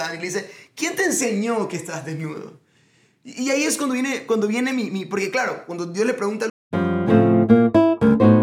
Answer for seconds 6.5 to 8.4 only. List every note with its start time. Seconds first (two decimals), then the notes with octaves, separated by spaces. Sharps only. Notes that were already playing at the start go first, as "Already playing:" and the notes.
6.73 F#2 F3 G3
7.06 A2 C#3 F3 A3 C4 F4
7.49 A#2 A#3
7.74 E4
8.01 D2 C#3 G3 A#4
8.20 A2 B3 D#4 F#4 C5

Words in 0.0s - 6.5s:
Adán y le dice, ¿quién te enseñó que estás desnudo? Y ahí es cuando viene, cuando viene mi, Porque claro, cuando Dios le pregunta al